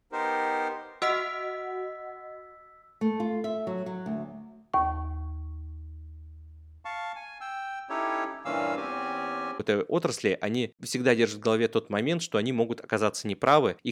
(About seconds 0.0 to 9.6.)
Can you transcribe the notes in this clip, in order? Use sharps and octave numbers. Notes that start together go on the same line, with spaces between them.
B3 D#4 G4 A#4 C5
F#4 D#5 F#5 E6 B6
A3
F4
E5
F#3
F#3
D2
D#2 C#6
F5 A5 C#6
G#5
G5 E6
C#4 D#4 E4 G4 A4 C#5
G2 A#2 E3 C#4 F5 E6
E2 C4 C#4 G4 G#5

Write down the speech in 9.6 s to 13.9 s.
этой отрасли, они всегда держат в голове тот момент, что они могут оказаться неправы, и,